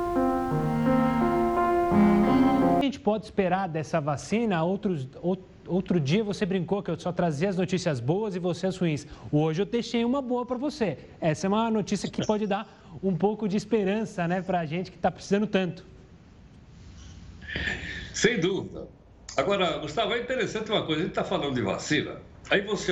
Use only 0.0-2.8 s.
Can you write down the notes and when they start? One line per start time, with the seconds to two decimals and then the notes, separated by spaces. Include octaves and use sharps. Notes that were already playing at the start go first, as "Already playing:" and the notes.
Already playing: F4
0.16 C4
0.51 D#3 A#3
0.86 C4
1.21 F4
1.57 F4
1.91 F2 G#3
2.27 C#3 C4
2.62 F3